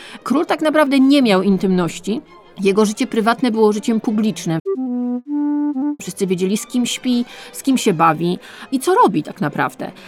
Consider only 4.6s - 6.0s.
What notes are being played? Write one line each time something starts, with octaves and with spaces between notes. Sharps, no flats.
G4
C4
B3
D4
C4
D4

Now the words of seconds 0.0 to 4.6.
Król tak naprawdę nie miał intymności. Jego życie prywatne było życiem publicznym.